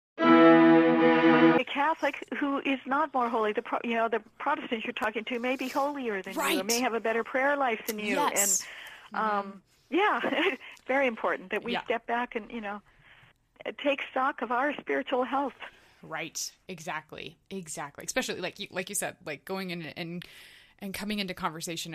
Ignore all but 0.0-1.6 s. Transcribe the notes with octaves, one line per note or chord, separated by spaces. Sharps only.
E3 B3 E4
E3 B3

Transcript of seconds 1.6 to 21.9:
a catholic who is not more holy the you know the protestants you're talking to may be holier than right. you or may have a better prayer life than you yes. and um mm-hmm. yeah very important that we yeah. step back and you know take stock of our spiritual health right exactly exactly especially like you like you said like going in and and coming into conversation